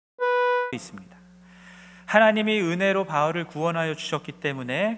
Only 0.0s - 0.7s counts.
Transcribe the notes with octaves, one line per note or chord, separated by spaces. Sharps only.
B4